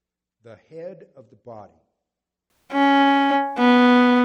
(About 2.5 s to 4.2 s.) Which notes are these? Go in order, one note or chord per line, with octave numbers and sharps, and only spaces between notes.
C#4
B3